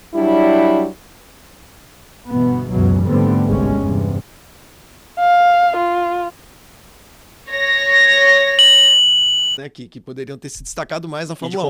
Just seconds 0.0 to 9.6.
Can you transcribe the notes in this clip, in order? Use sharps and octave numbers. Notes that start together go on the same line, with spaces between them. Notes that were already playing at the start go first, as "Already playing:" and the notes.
F#3 G3 D4 E4
G1 B2 E3 B3
C#2 F#2 B2 E3 F#3
G#2 D3 G3 A3 B3 C4
G1 C2 G3 G#3 C#4
E2 G2 C3
F5
F4
C#5 A#6
F#7